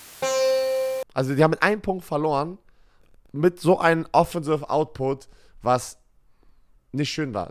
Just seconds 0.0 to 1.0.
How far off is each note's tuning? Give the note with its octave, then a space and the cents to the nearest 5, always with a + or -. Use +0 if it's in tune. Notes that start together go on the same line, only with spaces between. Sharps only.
C4 +5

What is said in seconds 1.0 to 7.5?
Also die haben mit einem Punkt verloren, mit so einem Offensive Output, was nicht schön war.